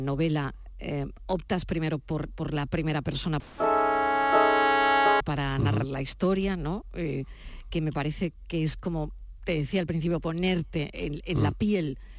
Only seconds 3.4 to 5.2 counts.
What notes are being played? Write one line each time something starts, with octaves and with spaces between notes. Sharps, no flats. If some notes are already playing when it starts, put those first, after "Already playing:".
G#3 C#4 D#4 A4 E5
G#3 D#4 A4 E5
G#3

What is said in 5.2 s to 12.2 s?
para narrar la historia, ¿no? Eh, que me parece que es como te decía al principio, ponerte en, en la piel,